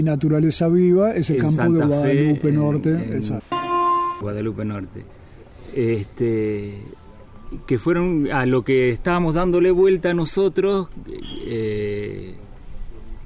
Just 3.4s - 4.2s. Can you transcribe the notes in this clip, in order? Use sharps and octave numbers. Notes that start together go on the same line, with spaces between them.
F4